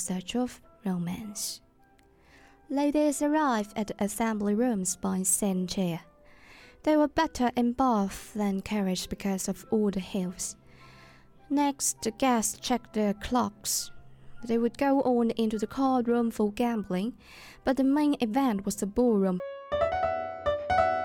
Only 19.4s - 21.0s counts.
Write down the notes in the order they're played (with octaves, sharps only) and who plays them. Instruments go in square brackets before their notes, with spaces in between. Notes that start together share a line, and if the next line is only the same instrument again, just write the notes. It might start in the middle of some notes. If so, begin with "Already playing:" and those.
Already playing: [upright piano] C#5
D5
E5
F#5
E5
D5
F#5
E5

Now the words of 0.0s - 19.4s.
search of romance. Ladies arrived at the assembly rooms by sedan chair. They were better in bath than carriage because of all the hills. Next, the guests checked their clocks. They would go on into the card room for gambling, but the main event was the ballroom